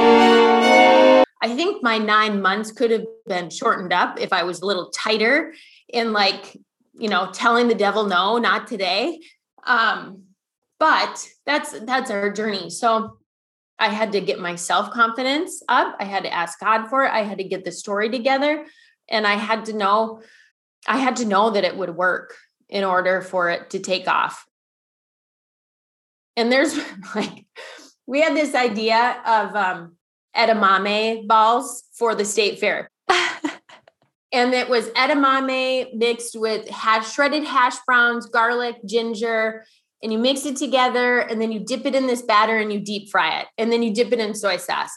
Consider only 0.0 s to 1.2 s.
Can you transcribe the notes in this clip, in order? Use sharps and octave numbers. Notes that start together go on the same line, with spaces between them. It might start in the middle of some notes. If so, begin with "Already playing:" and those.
Already playing: A#3 D4 F#4 A4
F#5
C4 D#4 F#4 A4 F#5